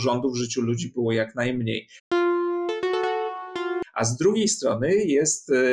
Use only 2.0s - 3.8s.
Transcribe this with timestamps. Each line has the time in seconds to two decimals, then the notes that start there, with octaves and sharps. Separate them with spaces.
2.11 F4
2.69 A4
2.83 F#4
2.93 A4
3.03 F#4
3.56 F4